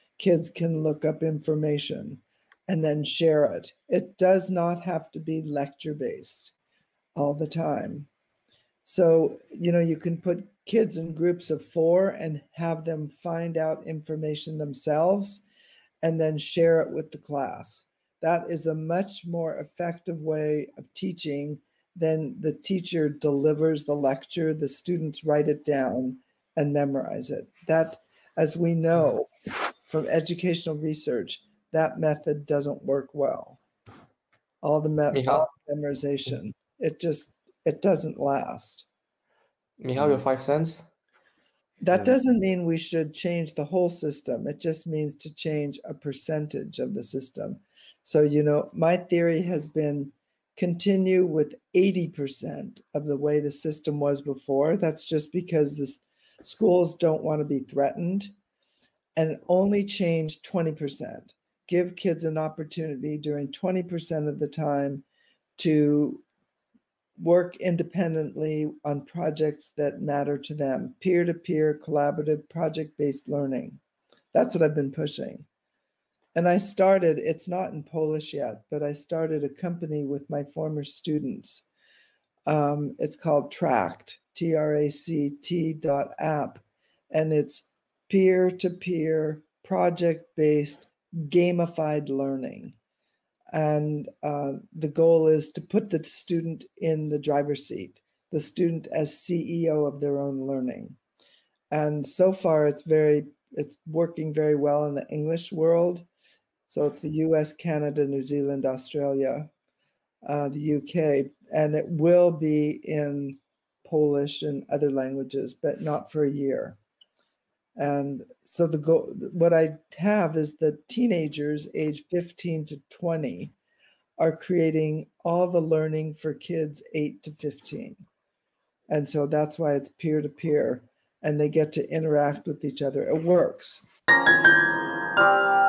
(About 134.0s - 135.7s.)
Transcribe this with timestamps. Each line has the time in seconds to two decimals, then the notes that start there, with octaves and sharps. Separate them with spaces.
134.08 F3 A#3 C#4 A#6
134.26 G#6
134.44 G6
135.17 G3 C4 G4 F6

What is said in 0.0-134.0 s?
kids can look up information and then share it. It does not have to be lecture based all the time. So, you know, you can put kids in groups of four and have them find out information themselves and then share it with the class. That is a much more effective way of teaching than the teacher delivers the lecture, the students write it down, and memorize it. That, as we know from educational research, that method doesn't work well. All the me- all memorization, it just it doesn't last. Michal, your five cents. That doesn't mean we should change the whole system. It just means to change a percentage of the system. So, you know, my theory has been continue with 80% of the way the system was before. That's just because this Schools don't want to be threatened and only change 20%. Give kids an opportunity during 20% of the time to work independently on projects that matter to them peer to peer, collaborative, project based learning. That's what I've been pushing. And I started, it's not in Polish yet, but I started a company with my former students. Um, it's called Tract T R A C T dot app. And it's peer to peer, project based, gamified learning. And uh, the goal is to put the student in the driver's seat, the student as CEO of their own learning. And so far, it's very it's working very well in the English world. So it's the U.S., Canada, New Zealand, Australia, uh, the UK, and it will be in Polish and other languages, but not for a year. And so the goal, what I have is the teenagers age 15 to 20 are creating all the learning for kids 8 to 15. And so that's why it's peer to peer and they get to interact with each other. It works.